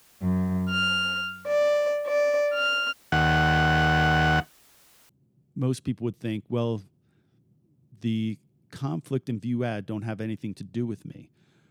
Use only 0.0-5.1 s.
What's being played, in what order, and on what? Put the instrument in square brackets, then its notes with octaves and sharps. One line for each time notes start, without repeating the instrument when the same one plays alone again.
[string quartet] F#2
F6
D5
D5
F6
[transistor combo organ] D#2 F#5